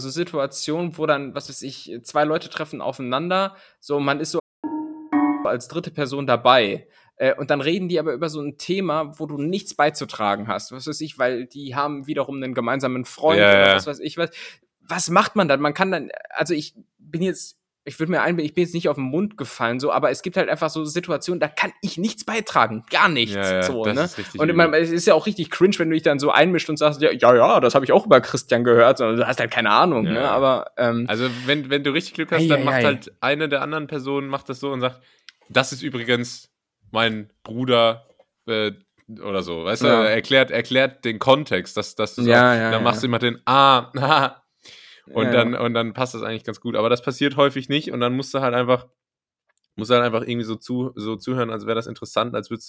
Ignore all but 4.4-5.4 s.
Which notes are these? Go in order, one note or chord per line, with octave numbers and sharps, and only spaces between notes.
D#4
D4 D#4 F#5 B5 C#6 A#6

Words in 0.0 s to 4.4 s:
So Situationen, wo dann, was weiß ich, zwei Leute treffen aufeinander, so man ist so